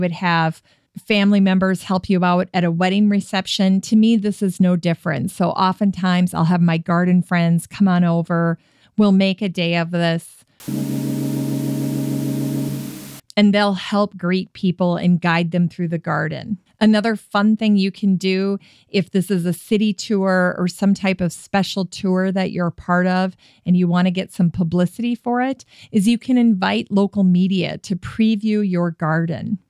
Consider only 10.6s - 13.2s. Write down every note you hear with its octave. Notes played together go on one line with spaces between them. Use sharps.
C#3 G3 G#3 A#3 C#4 D#4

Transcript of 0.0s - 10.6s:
would have family members help you out at a wedding reception. To me, this is no different. So oftentimes I'll have my garden friends come on over. We'll make a day of this